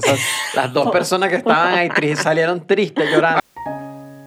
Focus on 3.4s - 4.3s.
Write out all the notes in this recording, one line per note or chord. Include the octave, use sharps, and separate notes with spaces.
A#5
C#3 D#5 G#5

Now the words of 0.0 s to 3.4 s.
O sea, las dos personas que estaban ahí tri- salieron tristes llorando.